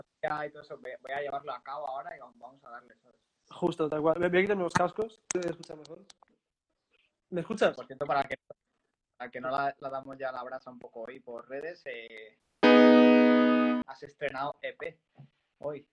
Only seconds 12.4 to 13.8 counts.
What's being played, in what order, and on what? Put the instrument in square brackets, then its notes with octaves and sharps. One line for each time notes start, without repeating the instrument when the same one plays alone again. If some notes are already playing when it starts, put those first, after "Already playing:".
[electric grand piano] B3 D#4 G#4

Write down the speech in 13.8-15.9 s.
has estrenado EP hoy.